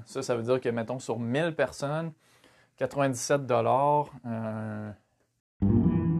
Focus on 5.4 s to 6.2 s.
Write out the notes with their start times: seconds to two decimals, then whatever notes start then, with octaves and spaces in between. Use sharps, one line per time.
5.62 G2
5.69 A#2
5.76 F#2
5.84 E3